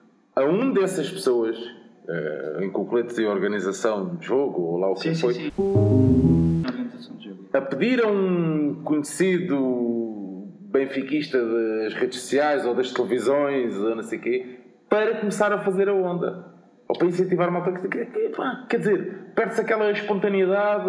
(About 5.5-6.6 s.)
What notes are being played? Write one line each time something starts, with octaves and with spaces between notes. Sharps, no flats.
G3
G#2
C3
E2
E3